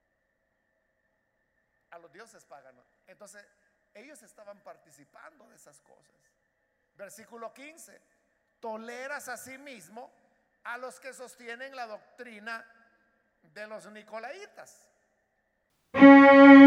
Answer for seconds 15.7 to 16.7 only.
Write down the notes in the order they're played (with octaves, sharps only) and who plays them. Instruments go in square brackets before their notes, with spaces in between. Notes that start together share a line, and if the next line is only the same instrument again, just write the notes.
[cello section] C#4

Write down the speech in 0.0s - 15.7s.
a los dioses paganos. Entonces, ellos estaban participando de esas cosas. Versículo 15, toleras a sí mismo a los que sostienen la doctrina de los nicolaitas.